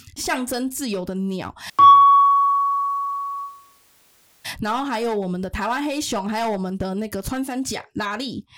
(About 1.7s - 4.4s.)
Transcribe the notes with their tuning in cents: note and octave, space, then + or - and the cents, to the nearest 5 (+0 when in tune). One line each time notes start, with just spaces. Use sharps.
C#6 +20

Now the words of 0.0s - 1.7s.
象征自由的鸟，